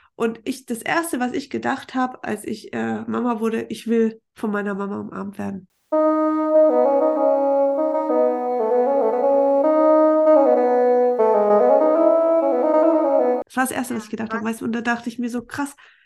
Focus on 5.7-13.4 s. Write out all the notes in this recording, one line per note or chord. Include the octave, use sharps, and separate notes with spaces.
D#4
D#4
B3
C#4
D#4
C#4
D#4
D#4
B3
A3
B3
C#4
A3
B3
C#4
D#4
D#4
C#4
B3
B3
A3
G#3
G#3
B3
C#4
D#4
E4
C#4
B3
D#4
D#4
E4
D#4
C#4
B3